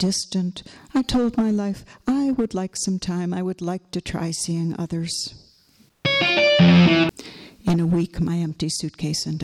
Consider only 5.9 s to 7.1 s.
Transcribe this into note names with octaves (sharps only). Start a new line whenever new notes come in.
C#5
F4
D5
F2
E3